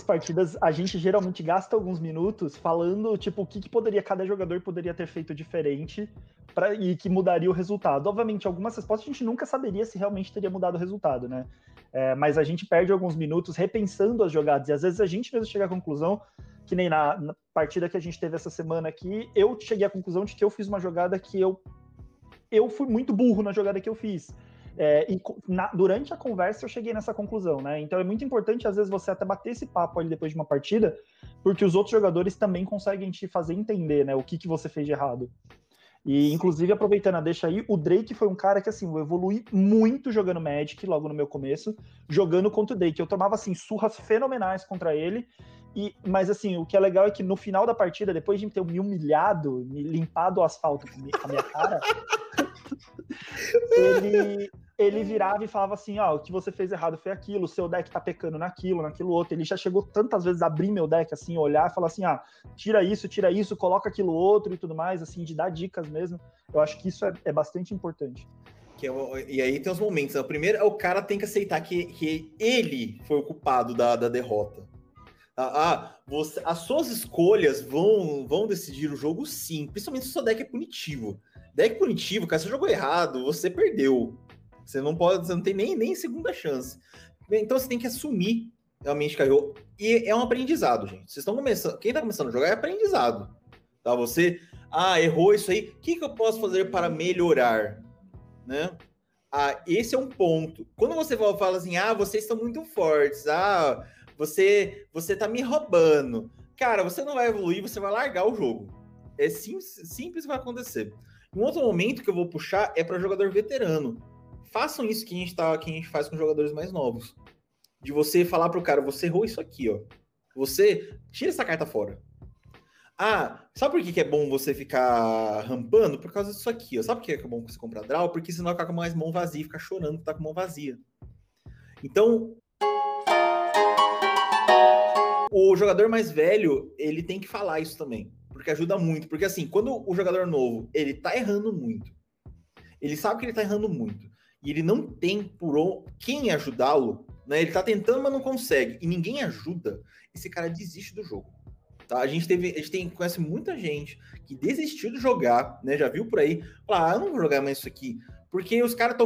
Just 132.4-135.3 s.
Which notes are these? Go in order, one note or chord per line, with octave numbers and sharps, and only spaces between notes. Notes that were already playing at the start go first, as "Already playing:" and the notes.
G#4 C#5
F4 A#4 D#5 G5 A5
D#4 G#4 C5 G#5 A#5
B5 C#6
G4 A#4 C#5
B5 C#6
A5 B5
F#4 B4 D#5 G#5 A#5
G#4 C#5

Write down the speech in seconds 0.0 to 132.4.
partidas, a gente geralmente gasta alguns minutos falando, tipo, o que, que poderia, cada jogador poderia ter feito diferente pra, e que mudaria o resultado. Obviamente, algumas respostas a gente nunca saberia se realmente teria mudado o resultado, né? É, mas a gente perde alguns minutos repensando as jogadas, e às vezes a gente mesmo chega à conclusão, que nem na, na partida que a gente teve essa semana aqui, eu cheguei à conclusão de que eu fiz uma jogada que eu eu fui muito burro na jogada que eu fiz. É, e na, durante a conversa eu cheguei nessa conclusão, né? Então é muito importante, às vezes, você até bater esse papo ali depois de uma partida, porque os outros jogadores também conseguem te fazer entender, né? O que, que você fez de errado. E, inclusive, aproveitando a deixa aí, o Drake foi um cara que, assim, eu evolui muito jogando Magic, logo no meu começo, jogando contra o Drake. Eu tomava, assim, surras fenomenais contra ele, e, mas, assim, o que é legal é que no final da partida, depois de ter me humilhado, me limpado o asfalto com a minha cara, ele, ele virava e falava assim: ó, o que você fez errado foi aquilo, o seu deck tá pecando naquilo, naquilo outro. Ele já chegou tantas vezes a abrir meu deck, assim, olhar e falar assim: ah, tira isso, tira isso, coloca aquilo outro e tudo mais, assim, de dar dicas mesmo. Eu acho que isso é, é bastante importante. É, e aí tem os momentos. Né? O primeiro é o cara tem que aceitar que, que ele foi o culpado da, da derrota. Ah, ah, você, as suas escolhas vão, vão decidir o jogo sim, principalmente se o seu deck é punitivo. Deck punitivo, cara, você jogou errado, você perdeu. Você não pode, você não tem nem, nem segunda chance. Então você tem que assumir realmente que errou. E é um aprendizado, gente. Vocês estão começando. Quem está começando a jogar é aprendizado. Tá? Você, ah, errou isso aí. O que, que eu posso fazer para melhorar? Né? Ah, esse é um ponto. Quando você fala assim, ah, vocês estão muito fortes, ah, você, você tá me roubando. Cara, você não vai evoluir, você vai largar o jogo. É simples, que vai acontecer. Um outro momento que eu vou puxar é para jogador veterano. Façam isso que a gente tá, que a gente faz com jogadores mais novos. De você falar pro cara, você errou isso aqui, ó. Você tira essa carta fora. Ah, sabe por que, que é bom você ficar rampando? Por causa disso aqui, ó. Sabe por que é bom você comprar draw? Porque senão vai ficar com mais mão vazia, ficar chorando que tá com mão vazia. Então,